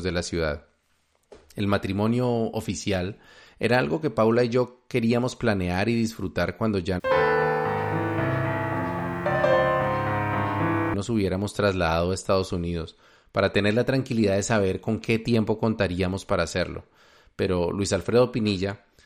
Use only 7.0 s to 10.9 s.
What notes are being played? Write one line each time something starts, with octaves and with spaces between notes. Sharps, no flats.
C5
D#2 A4 B4
D#2
G#2
E3
C2
C2
F2
F2
C#2 D5
D#5
C5 D5
C#2
G#2
G#2
G2
E3